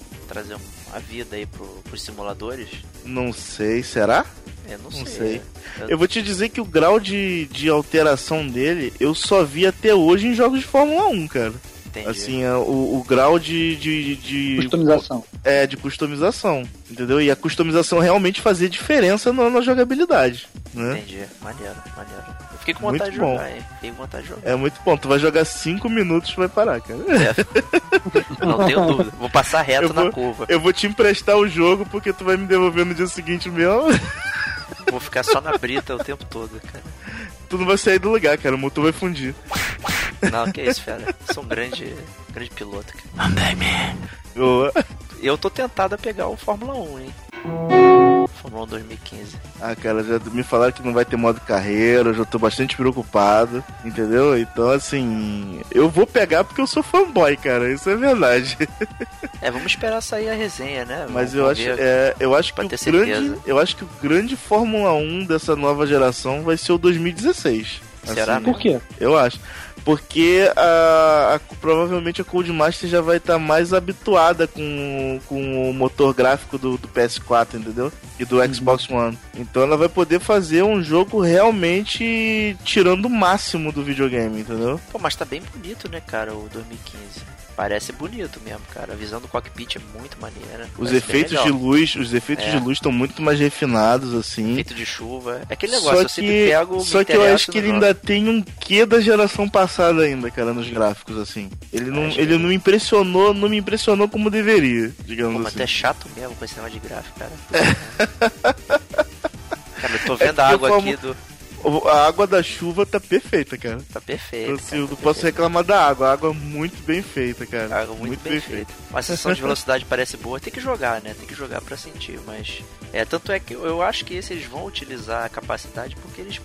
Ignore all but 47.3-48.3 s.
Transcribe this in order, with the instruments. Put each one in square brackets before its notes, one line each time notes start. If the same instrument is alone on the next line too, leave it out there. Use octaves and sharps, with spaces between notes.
[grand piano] E3
[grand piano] C#3 [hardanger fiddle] F#4
[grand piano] C#3